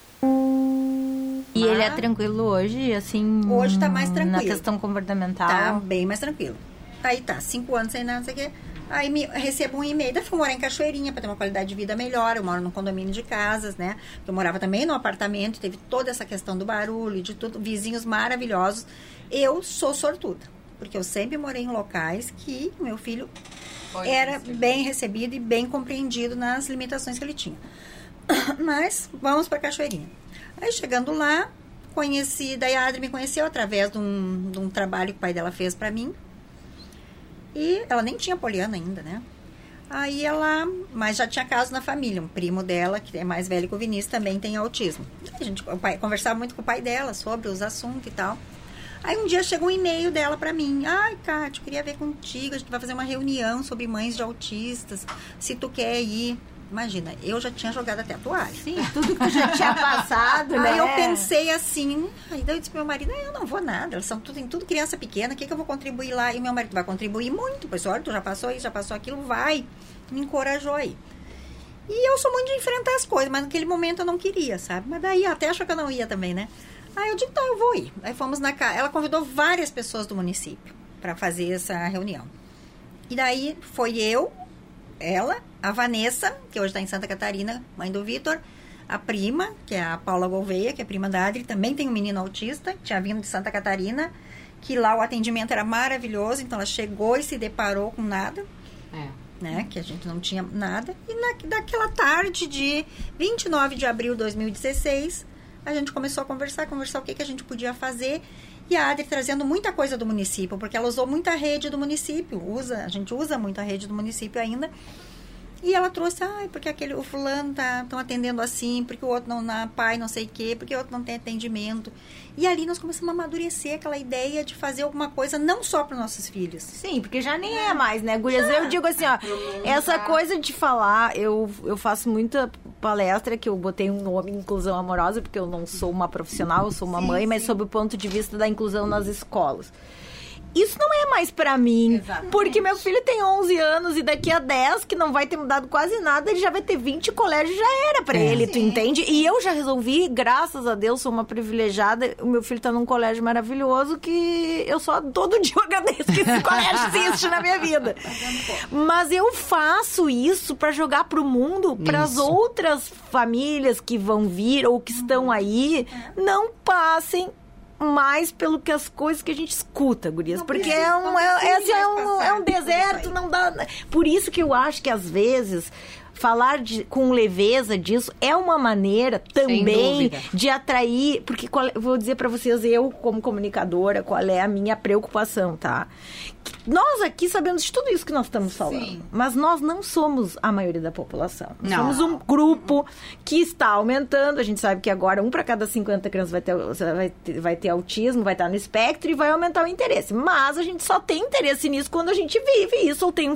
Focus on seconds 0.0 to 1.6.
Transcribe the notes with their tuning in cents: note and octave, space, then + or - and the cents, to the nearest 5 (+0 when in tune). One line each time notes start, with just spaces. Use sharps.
C4 +20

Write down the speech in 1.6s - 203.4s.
E ele é tranquilo hoje, assim. Hoje tá mais Na tranquilo. questão comportamental. Tá bem mais tranquilo. Aí tá, cinco anos sem nada, não sei o quê. Aí me, recebo um e-mail, daí fui morar em Cachoeirinha para ter uma qualidade de vida melhor. Eu moro num condomínio de casas, né? Eu morava também no apartamento, teve toda essa questão do barulho, de tudo, vizinhos maravilhosos. Eu sou sortuda, porque eu sempre morei em locais que o meu filho Foi era bem recebido e bem compreendido nas limitações que ele tinha. Mas vamos para Cachoeirinha. Aí chegando lá, conheci, daí a Adri me conheceu através de um, de um trabalho que o pai dela fez para mim. E ela nem tinha poliana ainda, né? Aí ela, mas já tinha caso na família, um primo dela, que é mais velho que o Vinícius, também tem autismo. A gente pai, conversava muito com o pai dela sobre os assuntos e tal. Aí um dia chegou um e-mail dela pra mim. Ai, Kátia, eu queria ver contigo, a gente vai fazer uma reunião sobre mães de autistas, se tu quer ir. Imagina, eu já tinha jogado até a toalha. Sim, tudo que já tinha passado, né? Aí eu pensei assim, aí daí eu disse pro meu marido, "Ah, eu não vou nada, elas são tudo, em tudo criança pequena, o que, que eu vou contribuir lá? E meu marido vai contribuir muito, pois olha, tu já passou isso, já passou aquilo, vai. Me encorajou aí. E eu sou muito de enfrentar as coisas, mas naquele momento eu não queria, sabe? Mas daí até achou que eu não ia também, né? Aí eu disse, então eu vou ir. Aí fomos na casa, ela convidou várias pessoas do município para fazer essa reunião. E daí foi eu, ela, a Vanessa, que hoje está em Santa Catarina, mãe do Vitor, a prima, que é a Paula Gouveia, que é prima da Adri, também tem um menino autista, que tinha vindo de Santa Catarina, que lá o atendimento era maravilhoso, então ela chegou e se deparou com nada, É. né, que a gente não tinha nada. E na, daquela tarde de 29 de abril de 2016, a gente começou a conversar, conversar o que, que a gente podia fazer. E a Adri trazendo muita coisa do município, porque ela usou muita rede do município, usa, a gente usa muito a rede do município ainda. E ela trouxe, ai, porque aquele, o fulano tá tão atendendo assim, porque o outro não, na pai não sei o quê, porque o outro não tem atendimento. E ali nós começamos a amadurecer aquela ideia de fazer alguma coisa não só para nossos filhos. Sim, porque já nem é mais, né, Gurias? Eu digo assim, ó, essa coisa de falar, eu, eu faço muita palestra que eu botei um nome inclusão amorosa, porque eu não sou uma profissional, eu sou uma mãe, mas sob o ponto de vista da inclusão nas escolas. Isso não é mais pra mim, Exatamente. porque meu filho tem 11 anos e daqui a 10, que não vai ter mudado quase nada, ele já vai ter 20 colégios, já era pra ele, tu entende? E eu já resolvi, graças a Deus, sou uma privilegiada, o meu filho tá num colégio maravilhoso que eu só todo dia agradeço que esse colégio existe na minha vida. Mas eu faço isso pra jogar pro mundo, pras Isso. outras famílias que vão vir ou que estão aí, não passem mais pelo que as coisas que a gente escuta, gurias. Não porque é um, é, é assim, é um, é um deserto, não dá. Por isso que eu acho que às vezes falar de, com leveza disso é uma maneira também de atrair, porque qual- eu vou dizer para vocês, eu como comunicadora, qual é a minha preocupação, tá? Nós aqui sabemos de tudo isso que nós estamos falando, mas nós não somos a maioria da população. Não. Somos um grupo que está aumentando. A gente sabe que agora um para cada 50 crianças vai ter, vai, ter, vai ter autismo, vai estar no espectro e vai aumentar o interesse. Mas a gente só tem interesse nisso quando a gente vive isso, ou tem um